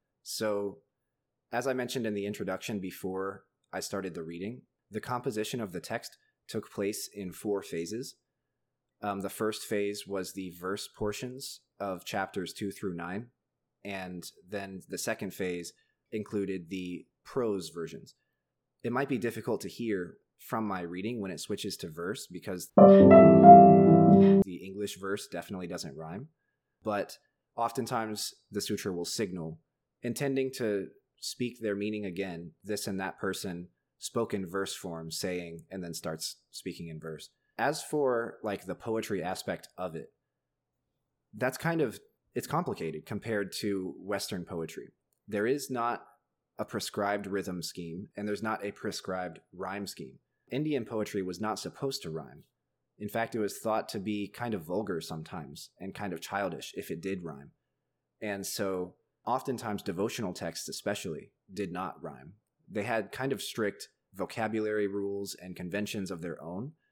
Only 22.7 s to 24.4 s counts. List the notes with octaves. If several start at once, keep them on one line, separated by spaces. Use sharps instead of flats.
G3 D5
F2
E5
E3
G3 F5
E3
E3
G3